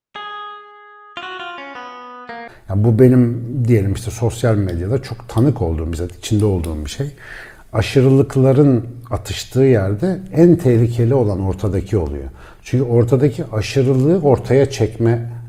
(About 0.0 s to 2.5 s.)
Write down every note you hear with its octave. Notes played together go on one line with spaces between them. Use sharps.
G#4
F4
F#4
F4
C#4
B3
A#3